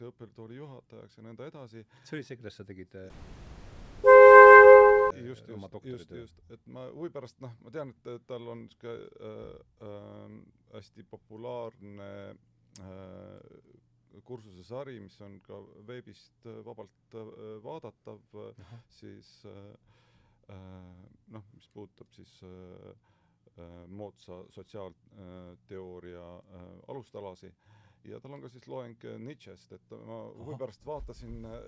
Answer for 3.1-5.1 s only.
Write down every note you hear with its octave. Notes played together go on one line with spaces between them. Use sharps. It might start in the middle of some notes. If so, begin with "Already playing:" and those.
G#4 C5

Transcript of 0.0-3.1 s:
ja õppetooli juhatajaks ja nõnda edasi. see oli see, kuidas sa tegid